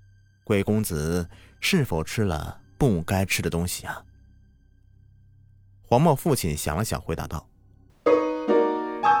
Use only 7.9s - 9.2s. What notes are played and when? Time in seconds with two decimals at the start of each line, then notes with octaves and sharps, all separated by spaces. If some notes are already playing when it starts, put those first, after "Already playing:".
8.06 D#4 B4 C#5 D#6 C7
8.48 A#3 D#4 F#4 A#4 D5
9.03 G#5 A5 C#6 D#6 E6 G6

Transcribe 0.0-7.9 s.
：“贵公子是否吃了不该吃的东西啊？”黄茂父亲想了想，回答道